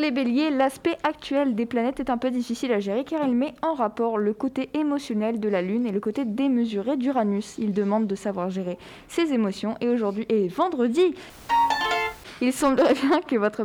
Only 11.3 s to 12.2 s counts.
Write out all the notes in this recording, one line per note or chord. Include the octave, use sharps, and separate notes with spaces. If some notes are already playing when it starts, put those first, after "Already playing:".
C#4 A#5
A5
F4 A4
F5